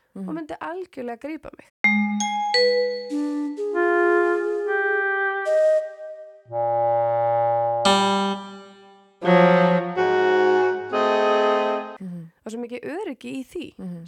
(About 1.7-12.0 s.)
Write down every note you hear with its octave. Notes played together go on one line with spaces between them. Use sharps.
G#3
G#5
B4
D4
G#4
F4
G4
D#5
A#2
G3
F3 F#3
G#2 F#4
A3 C4 G#4 D#5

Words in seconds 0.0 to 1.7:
og myndi algjörlega grípa mig.